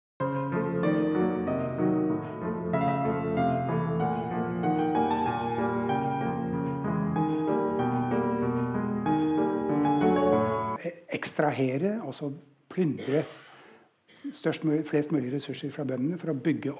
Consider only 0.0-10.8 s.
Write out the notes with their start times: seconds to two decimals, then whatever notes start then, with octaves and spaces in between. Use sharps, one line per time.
0.20 C#3 C5
0.52 F3 A3
0.83 D#3 D5
1.15 F#3 A#3
1.47 C3 D#5
1.78 D#3 F#3
2.10 A2
2.41 F3 A3
2.73 C#3 E5
2.81 F5
2.88 E5
3.05 F3 A3
3.37 C3 F5
3.68 E3 A3
4.00 A#2 F#5
4.31 F3 A#3
4.63 D#3 F#5
4.79 G5
4.95 G3 A#3 G#5
5.11 A5
5.26 A#2 G#5
5.58 G3 A#3
5.89 C#3 G5
6.21 F3 A#3
6.53 C#3
6.84 E3 G#3
7.16 D#3 G#5
7.47 G3 A#3
7.79 B2 G5
8.11 G3 A#3
8.42 B2
8.74 G#3
9.06 D#3 G#5
9.37 G3 A#3
9.69 D3
9.85 G#5
10.01 F#3 A3 F#5
10.16 C#5
10.32 A2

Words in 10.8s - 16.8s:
e- ekstrahere, altså plyndre mulig, flest mulig ressurser fra bøndene for å bygge